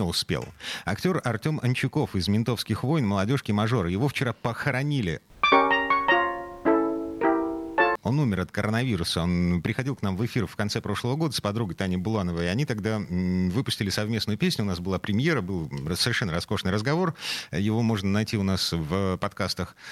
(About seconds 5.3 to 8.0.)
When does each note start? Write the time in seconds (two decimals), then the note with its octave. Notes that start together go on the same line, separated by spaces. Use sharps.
5.43 D6
5.52 C#4 G4 A#4 C#6
5.71 A#5
5.90 C#6
6.08 F4 C#5 A#5
6.65 C#4 E4 A4
7.21 E4 G4 A#4
7.78 F4 A4 C#5 A5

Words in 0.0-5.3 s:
успел, актер Артем Анчуков из «Ментовских войн», «Молодежки мажора». Его вчера похоронили.